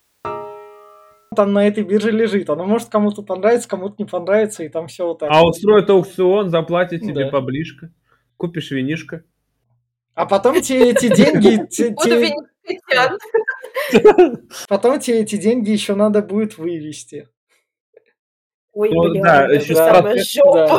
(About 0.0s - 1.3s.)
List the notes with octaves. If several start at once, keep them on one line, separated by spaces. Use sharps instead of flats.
G#4 D#5 A#5 D6 E6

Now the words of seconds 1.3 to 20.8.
там на этой бирже лежит. Оно может кому-то понравится, кому-то не понравится, и там все вот так. А устроит аукцион, заплатит тебе да. поближка. Купишь винишко. А потом тебе эти деньги... Потом тебе эти деньги еще надо будет вывести. Ой, ну, блин, да, еще да,